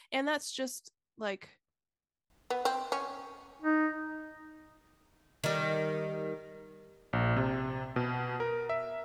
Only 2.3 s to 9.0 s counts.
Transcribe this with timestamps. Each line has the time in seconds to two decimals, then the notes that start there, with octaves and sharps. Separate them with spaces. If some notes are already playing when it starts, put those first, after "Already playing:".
2.50 B3
2.65 C4
2.92 C#4
3.62 D#4
5.44 D#3 G3
7.13 A#1
7.36 C3
7.96 B2
8.40 A#4
8.69 E5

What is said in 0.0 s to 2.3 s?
And that's just like